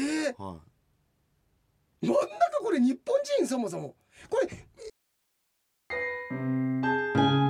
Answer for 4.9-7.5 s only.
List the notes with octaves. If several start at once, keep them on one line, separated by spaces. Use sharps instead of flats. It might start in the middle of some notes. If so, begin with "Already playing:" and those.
B4 A#6 C7
C3
G#4 A5 G6
C#3 G#5